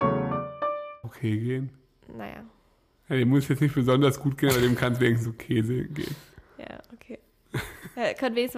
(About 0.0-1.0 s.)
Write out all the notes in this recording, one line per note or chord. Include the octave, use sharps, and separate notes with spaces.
E2 C#3 F#3 A3 C#5 C#6
D5 D6
D5 D6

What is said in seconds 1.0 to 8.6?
okay gehen. Naja, Ja, dem muss jetzt nicht besonders gut gehen, aber dem kann es wenigstens okay gehen. ja, okay. Er könnte wenigstens